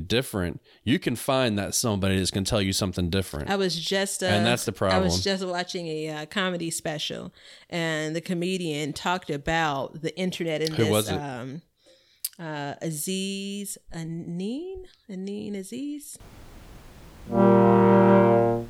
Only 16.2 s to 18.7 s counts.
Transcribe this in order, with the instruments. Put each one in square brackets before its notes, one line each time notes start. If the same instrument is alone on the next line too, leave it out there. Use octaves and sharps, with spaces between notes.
[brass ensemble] A#2 [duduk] G3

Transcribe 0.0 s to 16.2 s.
different. You can find that somebody that's going to tell you something different. I was just uh, And that's the problem. I was just watching a uh, comedy special, and the comedian talked about the internet and Who this was it? um uh Aziz Aneen Aneen Aziz